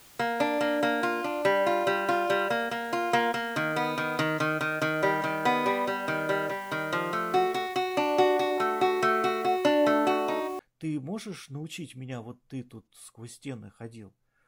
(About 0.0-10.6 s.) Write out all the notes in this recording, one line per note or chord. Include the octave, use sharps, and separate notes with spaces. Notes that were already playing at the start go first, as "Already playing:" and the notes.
A#3
D4
A#3
A#3
F4
D4
G3
F4
G3
F4
G3
A#3
A#3
F4
A#3
A#3
D#3
B3
D#3
D#3
D#3
D#3
D#3
G3
D#3
B3
G3
G3
D#3
G3
G3
D#3
F3
A3
F#4
F#4
F#4
D4
F#4
F#4
A3
F#4
A3
F#4
F#4
D4
A3
F#4
D#4